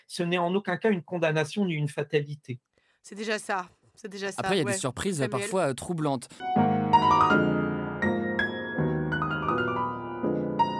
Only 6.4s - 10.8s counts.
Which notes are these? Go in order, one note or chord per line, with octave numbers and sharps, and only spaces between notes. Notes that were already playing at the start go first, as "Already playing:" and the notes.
Already playing: F#5
G#2 D#3 A#3
A#5
B5
D6
D#6
F2 D3 G#3 F6
G#2 F3 A#3 A#6
G#6
D#2 D#3 F#3 B3
F#6
D#6
F6
D6
A#2 F#3 B3 D#6
F6
D6
B5
F2 D3 F3 G#3 B3
A#5